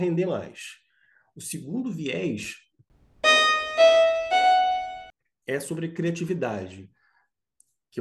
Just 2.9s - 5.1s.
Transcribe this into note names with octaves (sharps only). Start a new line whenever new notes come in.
D#5
E5
F#5